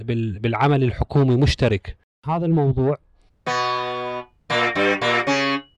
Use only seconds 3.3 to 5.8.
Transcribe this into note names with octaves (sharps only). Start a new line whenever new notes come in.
B2 B3
A#2 A#3
G2 G3
A#2 A#3
C#3 C#4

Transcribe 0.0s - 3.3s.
بال بالعمل الحكومي مشترك. هذا الموضوع